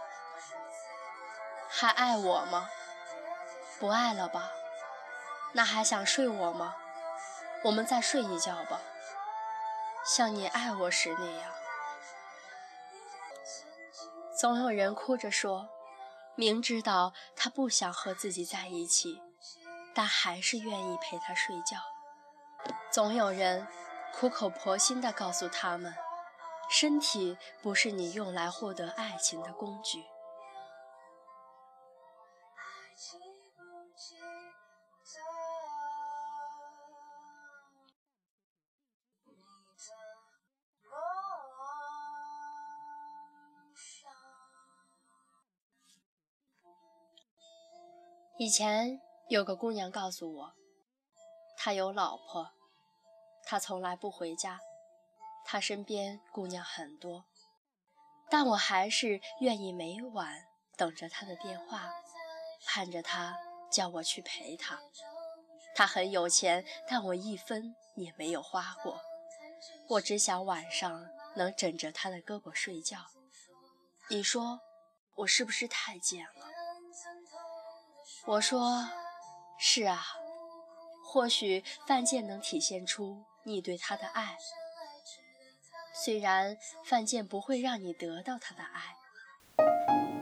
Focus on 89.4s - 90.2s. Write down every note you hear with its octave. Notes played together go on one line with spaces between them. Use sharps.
D#5
F5
G#5